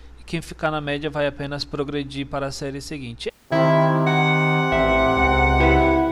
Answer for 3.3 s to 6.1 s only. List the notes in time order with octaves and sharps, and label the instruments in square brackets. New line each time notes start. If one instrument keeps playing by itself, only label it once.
[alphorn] C3 [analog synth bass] D#3 [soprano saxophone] E4
[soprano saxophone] F#5
[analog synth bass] A1 [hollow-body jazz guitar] E5
[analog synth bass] C#2
[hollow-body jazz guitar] E4 G4 B4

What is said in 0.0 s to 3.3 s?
e quem ficar na média vai apenas progredir para a série seguinte.